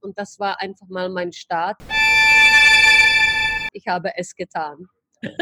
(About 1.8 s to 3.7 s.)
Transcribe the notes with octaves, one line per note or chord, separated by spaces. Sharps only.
A5 D7